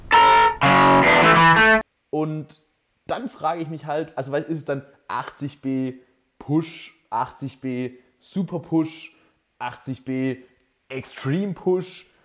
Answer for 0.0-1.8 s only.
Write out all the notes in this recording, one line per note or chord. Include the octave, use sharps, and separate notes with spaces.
A4 A#5
C#3 F#3
E2 D4
E3 A3
E3
A3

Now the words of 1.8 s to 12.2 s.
und dann frage ich mich halt, also weißt, ist es dann 80B Push, 80B Super Push, 80B Extreme Push?